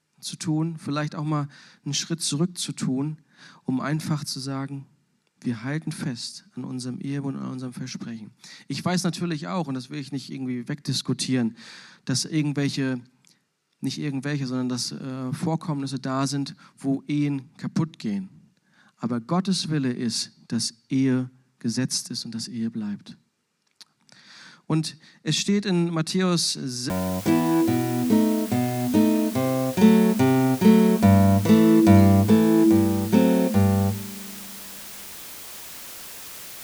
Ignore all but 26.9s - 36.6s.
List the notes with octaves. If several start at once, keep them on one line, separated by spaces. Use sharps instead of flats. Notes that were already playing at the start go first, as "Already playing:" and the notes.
Already playing: F#2
E3 B3 E4
B2
A3 D#4
B2
A3 D#4
C3
F#3 A3
C3
F#3 A3
G2
E3 A3
G2
E3 A3
G2
F#3 A3 C4
G2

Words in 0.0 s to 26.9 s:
zu tun, vielleicht auch mal einen Schritt zurück zu tun, um einfach zu sagen, wir halten fest an unserem Ehebund und an unserem Versprechen. Ich weiß natürlich auch, und das will ich nicht irgendwie wegdiskutieren, dass irgendwelche nicht irgendwelche, sondern dass äh, Vorkommnisse da sind, wo Ehen kaputt gehen. Aber Gottes Wille ist, dass Ehe gesetzt ist und dass Ehe bleibt. Und es steht in Matthäus